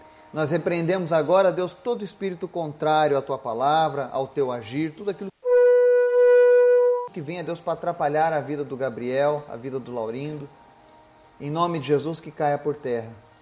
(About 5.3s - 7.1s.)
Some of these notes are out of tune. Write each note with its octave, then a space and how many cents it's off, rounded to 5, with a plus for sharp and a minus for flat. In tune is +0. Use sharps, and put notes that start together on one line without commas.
B4 -10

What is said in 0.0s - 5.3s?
Nós repreendemos agora, Deus, todo espírito contrário à tua palavra, ao teu agir, tudo aquilo